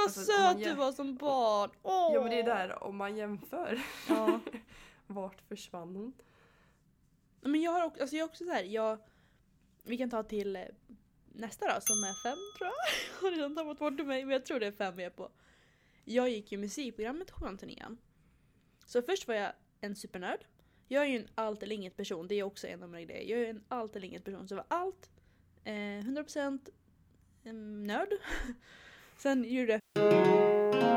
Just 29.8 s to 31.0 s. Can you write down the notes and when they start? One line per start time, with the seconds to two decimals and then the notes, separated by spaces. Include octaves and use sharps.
29.96 G#3
30.11 F#3
30.25 G#3
30.72 C4
30.81 A#3